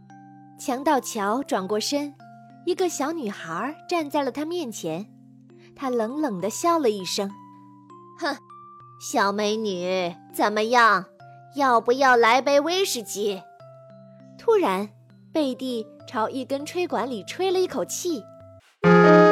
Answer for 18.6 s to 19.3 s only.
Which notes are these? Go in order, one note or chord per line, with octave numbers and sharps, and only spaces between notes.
F3 G#4
D#4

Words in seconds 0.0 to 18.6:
强盗乔转过身。一个小女孩站在了他面前，他冷冷地笑了一声：“哼，小美女，怎么样？要不要来杯威士忌？”突然，贝蒂朝一根吹管里吹了一口气，